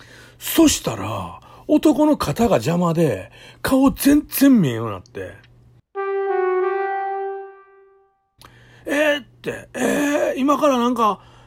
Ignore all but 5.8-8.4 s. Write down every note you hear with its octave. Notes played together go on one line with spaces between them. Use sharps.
G4
F#4
G4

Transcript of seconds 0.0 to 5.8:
そしたら、男の肩が邪魔で、顔全然見えようになって、